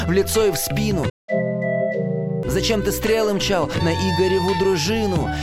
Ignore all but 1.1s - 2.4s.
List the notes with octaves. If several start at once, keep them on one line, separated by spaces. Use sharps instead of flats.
C3 F3 G#3 E5
E5
C3 D#3 F#3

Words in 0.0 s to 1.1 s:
В лицо и в спину.